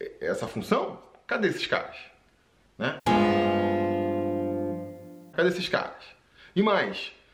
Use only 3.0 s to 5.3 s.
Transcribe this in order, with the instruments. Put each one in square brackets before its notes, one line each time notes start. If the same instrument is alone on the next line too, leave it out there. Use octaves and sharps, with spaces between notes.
[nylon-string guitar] G2 F3 G#3 B3 G#5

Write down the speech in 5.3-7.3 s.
Cadê esses caras? E mais,